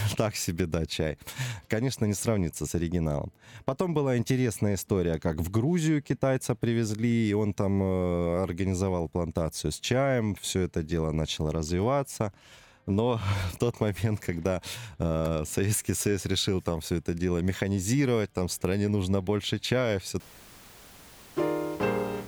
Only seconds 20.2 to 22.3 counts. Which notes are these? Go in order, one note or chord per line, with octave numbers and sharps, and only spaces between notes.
D#3 F4 G#4 A#4 D5
A#1 G3 G#4 A#4 C5 E7